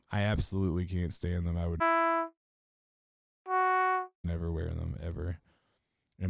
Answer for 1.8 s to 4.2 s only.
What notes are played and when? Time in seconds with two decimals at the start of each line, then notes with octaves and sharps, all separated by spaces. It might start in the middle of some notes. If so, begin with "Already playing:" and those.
Already playing: E4
3.49 F#4